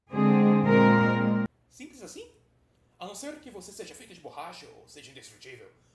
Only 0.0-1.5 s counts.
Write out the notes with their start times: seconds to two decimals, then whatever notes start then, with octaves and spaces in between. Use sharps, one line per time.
0.11 D3 G#3 C4 G#4
0.65 A#2 G#3 C4 A#4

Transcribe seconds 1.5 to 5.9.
Simples assim? A não ser que você seja feita de borracha, ou seja indestrutível,